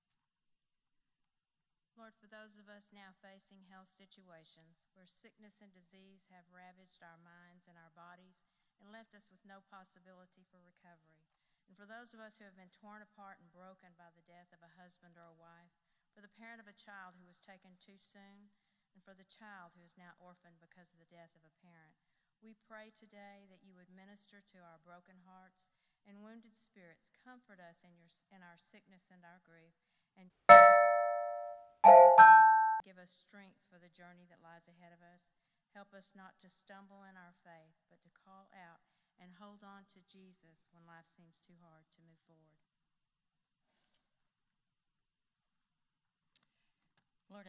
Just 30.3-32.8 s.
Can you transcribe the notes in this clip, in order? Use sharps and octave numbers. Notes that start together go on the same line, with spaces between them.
D5 F5 A#5 E6 A6 C#7
C5 E5 F5 G#5 A5
A5 E6 G6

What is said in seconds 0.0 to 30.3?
Lord, for those of us now facing health situations where sickness and disease have ravaged our minds and our bodies and left us with no possibility for recovery, and for those of us who have been torn apart and broken by the death of a husband or a wife, for the parent of a child who was taken too soon, and for the child who is now orphaned because of the death of a parent. We pray today that you would minister to our broken hearts and wounded spirits, comfort us in, your, in our sickness and our grief, and